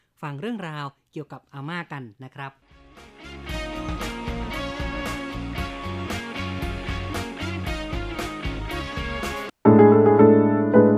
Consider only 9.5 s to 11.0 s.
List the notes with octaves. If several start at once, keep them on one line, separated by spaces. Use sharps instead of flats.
A2 G#3 D4 A4
G#4
A4
G#4
A2 G#3 D4 A4
A2 G#3 D4 B4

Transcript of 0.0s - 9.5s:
ฟังเรื่องราวเกี่ยวกับอาม่ากันนะครับ